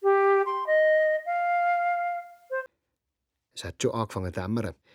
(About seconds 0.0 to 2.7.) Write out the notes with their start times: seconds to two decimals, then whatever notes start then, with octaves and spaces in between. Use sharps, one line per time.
0.03 G4
0.46 C6
0.67 D#5
1.26 F5
2.50 C5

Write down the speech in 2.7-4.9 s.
Es hat schon angefangen zu dämmern,